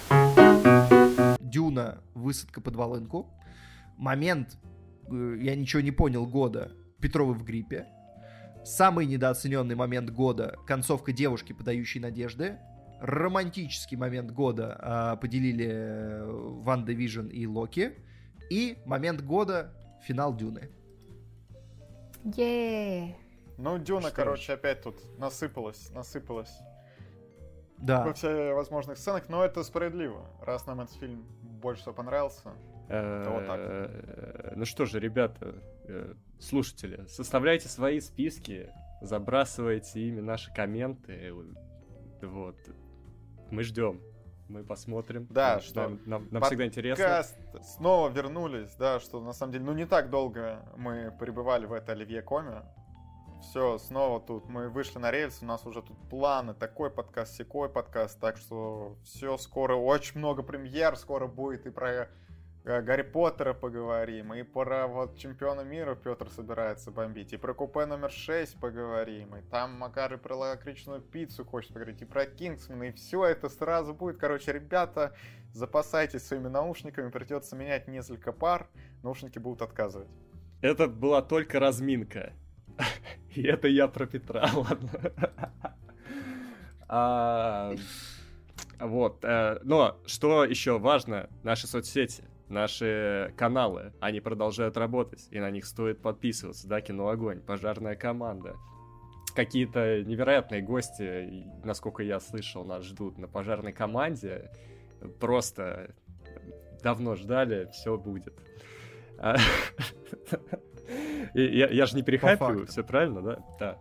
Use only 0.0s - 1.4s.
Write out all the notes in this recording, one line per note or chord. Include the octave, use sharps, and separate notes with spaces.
C#3
G#3 D#4 F#4
B2
B3 F#4
B2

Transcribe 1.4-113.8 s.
Дюна. Высадка под волынку. Момент э, я ничего не понял года Петровы в гриппе. Самый недооцененный момент года концовка девушки, подающей надежды. Романтический момент года а, поделили э, WandaVision и Локи. И момент года финал Дюны. Е. Ну, Дюна, Что ж. короче, опять тут насыпалась, насыпалась Да. во всех возможных сценах, но это справедливо. Раз нам этот фильм больше всего понравился. Вот так. Э, Ну что же, ребята, э, слушатели, составляйте свои списки, забрасывайте ими наши комменты. Вот. Мы ждем. Мы посмотрим. Да, что нам, нам- нам всегда интересно. Снова вернулись, да, что на самом деле, ну не так долго мы пребывали в этой Оливье Коме. Все, снова тут мы вышли на рельсы, у нас уже тут планы, такой подкаст, секой подкаст, так что все скоро, очень много премьер скоро будет и про Гарри Поттера поговорим, и про вот чемпиона мира Петр собирается бомбить, и про купе номер 6 поговорим, и там Макар и про лакричную пиццу хочет поговорить, и про Кингсмана, и все это сразу будет. Короче, ребята, запасайтесь своими наушниками, придется менять несколько пар, наушники будут отказывать. Это была только разминка. И это я про Петра, ладно. А, Вот. э, Но что еще важно, наши соцсети, наши каналы, они продолжают работать, и на них стоит подписываться, да, Кино Огонь, Пожарная команда. Какие-то невероятные гости, насколько я слышал, нас ждут на пожарной команде. Просто давно ждали, все будет. И Я, я же не перехайпливаю, все правильно, да? Да.